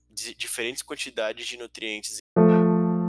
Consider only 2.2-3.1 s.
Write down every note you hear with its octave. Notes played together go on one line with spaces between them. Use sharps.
F3 A3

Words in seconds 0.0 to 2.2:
diferentes quantidades de nutrientes